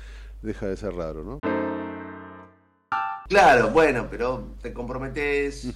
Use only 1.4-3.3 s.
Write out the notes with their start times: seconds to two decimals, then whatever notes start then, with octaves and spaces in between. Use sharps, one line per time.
1.43 F#2 A3 D#4 C5
2.92 G5 A5 D6 E6 F6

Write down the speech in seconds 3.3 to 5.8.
Claro, bueno, pero te comprometes.